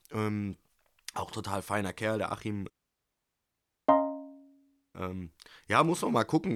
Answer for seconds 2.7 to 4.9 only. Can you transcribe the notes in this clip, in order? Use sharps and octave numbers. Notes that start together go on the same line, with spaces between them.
C#4 D#5 F5 A#5 C6